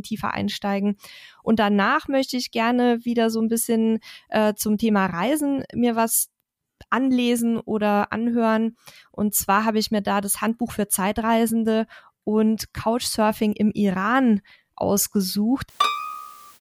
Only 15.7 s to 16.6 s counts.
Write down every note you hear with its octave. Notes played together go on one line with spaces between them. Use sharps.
D6 D#6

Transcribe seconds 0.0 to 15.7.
tiefer einsteigen. Und danach möchte ich gerne wieder so ein bisschen äh, zum Thema Reisen mir was anlesen oder anhören. Und zwar habe ich mir da das Handbuch für Zeitreisende und Couchsurfing im Iran ausgesucht.